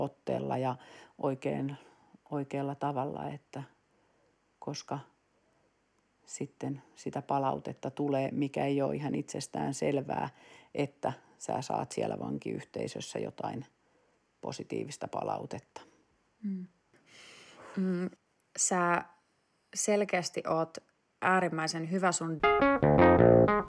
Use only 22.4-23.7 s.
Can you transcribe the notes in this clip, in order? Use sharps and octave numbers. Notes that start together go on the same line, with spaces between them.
G#4 F5
C#4
D2
F2 D#4
A#1
G#3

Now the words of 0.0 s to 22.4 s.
otteella ja oikein, oikealla tavalla, että koska sitten sitä palautetta tulee, mikä ei ole ihan itsestään selvää, että sä saat siellä vankiyhteisössä jotain positiivista palautetta. Mm. Mm, sä selkeästi oot äärimmäisen hyvä sun